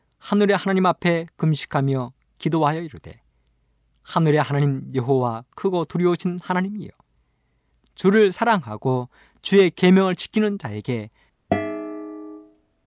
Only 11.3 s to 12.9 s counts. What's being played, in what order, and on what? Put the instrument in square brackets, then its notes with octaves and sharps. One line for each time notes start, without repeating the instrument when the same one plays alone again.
[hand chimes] D#4 G#4 [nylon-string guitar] E5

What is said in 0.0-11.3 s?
하늘의 하나님 앞에 금식하며 기도하여 이르되 하늘의 하나님 여호와 크고 두려우신 하나님이여 주를 사랑하고 주의 계명을 지키는 자에게